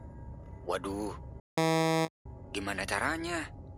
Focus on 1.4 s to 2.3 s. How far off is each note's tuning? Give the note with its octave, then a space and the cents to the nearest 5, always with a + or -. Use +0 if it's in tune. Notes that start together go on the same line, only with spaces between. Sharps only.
E3 -35